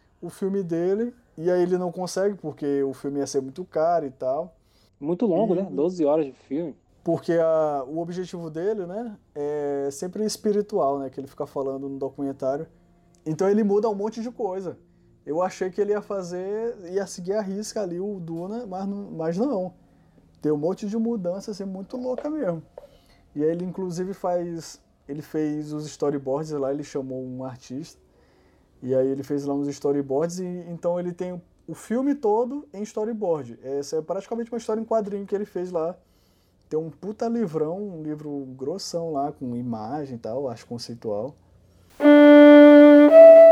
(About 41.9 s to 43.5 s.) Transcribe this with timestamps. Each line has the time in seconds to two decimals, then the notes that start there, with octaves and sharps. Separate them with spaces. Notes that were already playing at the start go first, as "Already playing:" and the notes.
42.02 D4
43.11 E5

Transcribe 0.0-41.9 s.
o filme dele. E aí ele não consegue porque o filme ia ser muito caro e tal. Muito longo, e, né? 12 horas de filme. Porque a, o objetivo dele, né, é sempre espiritual, né, que ele fica falando no documentário. Então ele muda um monte de coisa. Eu achei que ele ia fazer, ia seguir a risca ali o Duna, mas não, mas não. Tem um monte de mudança assim, muito louca mesmo. E aí ele inclusive faz, ele fez os storyboards lá, ele chamou um artista. E aí ele fez lá uns storyboards e então ele tem o filme todo em storyboard. Essa é praticamente uma história em quadrinho que ele fez lá. Tem um puta livrão, um livro grossão lá com imagem e tal, acho conceitual.